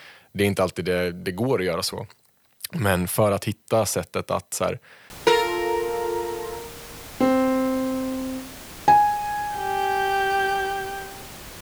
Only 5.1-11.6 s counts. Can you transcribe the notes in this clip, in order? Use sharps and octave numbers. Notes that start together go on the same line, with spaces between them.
F4 A4 A#4 A#5
C4
G#5
G4 G6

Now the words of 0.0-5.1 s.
det är inte alltid det, det går att göra så. Men för att hitta sättet att så här,